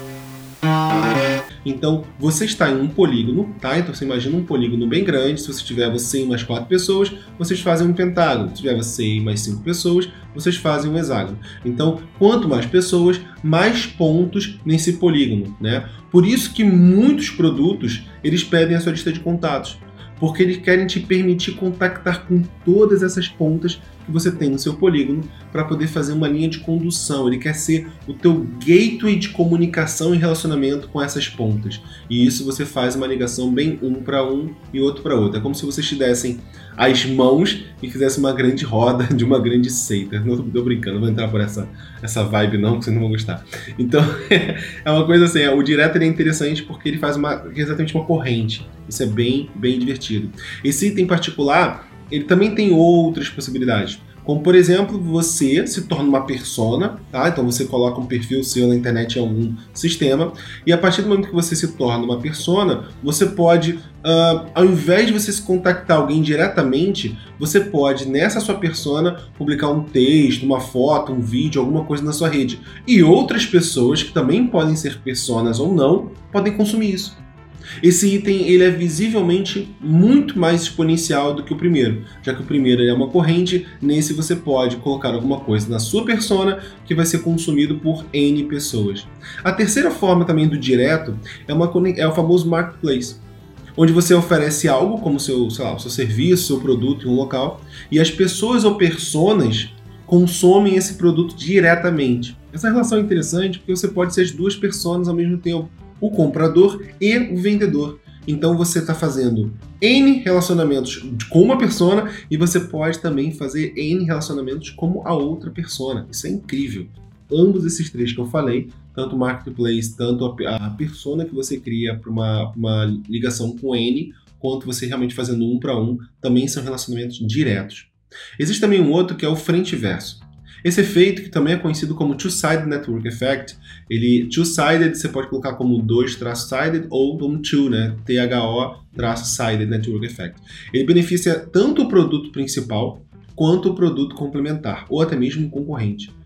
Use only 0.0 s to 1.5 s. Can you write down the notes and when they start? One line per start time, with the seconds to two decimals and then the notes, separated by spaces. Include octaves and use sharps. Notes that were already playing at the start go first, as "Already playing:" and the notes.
Already playing: C3
0.63 D#3
0.90 G#2
1.03 A2
1.14 C3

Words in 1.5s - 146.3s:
Então, você está em um polígono, tá? Então, você imagina um polígono bem grande. Se você tiver você e mais quatro pessoas, vocês fazem um pentágono. Se tiver você e mais cinco pessoas, vocês fazem um hexágono. Então, quanto mais pessoas, mais pontos nesse polígono, né? Por isso que muitos produtos, eles pedem a sua lista de contatos porque eles querem te permitir contactar com todas essas pontas que você tem no seu polígono para poder fazer uma linha de condução. Ele quer ser o teu gateway de comunicação e relacionamento com essas pontas. E isso você faz uma ligação bem um para um e outro para outro. É como se vocês te dessem as mãos e fizessem uma grande roda de uma grande seita. Não tô brincando, não vou entrar por essa, essa vibe não, que vocês não vão gostar. Então, é uma coisa assim, o direto é interessante porque ele faz uma, exatamente uma corrente. Isso é bem, bem divertido. Esse item em particular, ele também tem outras possibilidades. Como, por exemplo, você se torna uma persona, tá? Então você coloca um perfil seu na internet em algum sistema, e a partir do momento que você se torna uma persona, você pode, uh, ao invés de você se contactar alguém diretamente, você pode, nessa sua persona, publicar um texto, uma foto, um vídeo, alguma coisa na sua rede. E outras pessoas, que também podem ser personas ou não, podem consumir isso. Esse item ele é visivelmente muito mais exponencial do que o primeiro, já que o primeiro é uma corrente, nesse você pode colocar alguma coisa na sua persona que vai ser consumido por N pessoas. A terceira forma também do direto é, uma, é o famoso marketplace onde você oferece algo como seu, sei lá, seu serviço, seu produto em um local, e as pessoas ou personas consomem esse produto diretamente. Essa relação é interessante porque você pode ser as duas pessoas ao mesmo tempo o comprador e o vendedor. Então você está fazendo N relacionamentos com uma persona e você pode também fazer N relacionamentos como a outra persona. Isso é incrível. Ambos esses três que eu falei, tanto o marketplace, tanto a, persona que você cria para uma, uma ligação com N, quanto você realmente fazendo um para um, também são relacionamentos diretos. Existe também um outro que é o frente verso. Esse efeito, que também é conhecido como Two-Sided Network Effect, ele two-sided você pode colocar como dois-sided ou como two, né? THO-sided Network Effect. Ele beneficia tanto o produto principal quanto o produto complementar, ou até mesmo o concorrente.